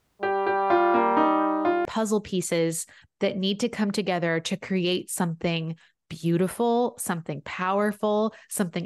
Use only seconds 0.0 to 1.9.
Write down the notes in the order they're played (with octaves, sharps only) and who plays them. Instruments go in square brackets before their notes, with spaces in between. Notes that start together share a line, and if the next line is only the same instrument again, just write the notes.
[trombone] G3 [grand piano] G4
[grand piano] G4
F4
A#3
D#4
F4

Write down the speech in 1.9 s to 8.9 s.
puzzle pieces that need to come together to create something beautiful, something powerful, something